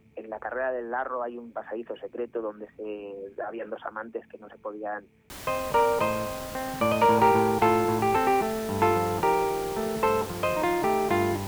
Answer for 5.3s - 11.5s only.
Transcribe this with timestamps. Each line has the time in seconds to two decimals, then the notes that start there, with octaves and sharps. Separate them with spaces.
5.47 C4 C5 D#5
5.74 C4 A#4 D5
6.01 A2 C5 D#5
6.28 C4
6.55 C4
6.81 A2 D5
6.91 D#5
7.01 A#4 D5
7.09 A2
7.22 G4 A#4
7.34 A2
7.62 A2 F4 A4
7.88 A2
8.02 G4
8.14 C4 A4
8.27 G4
8.42 A3
8.69 G2
8.82 F4 A4
8.96 F3
9.23 D#4 G4 A#4
9.50 F3
9.77 A3
10.03 G2 A4 C5
10.30 F3
10.43 C5 D#5
10.57 D#4
10.63 F4
10.83 A3 G4
11.10 G2 F4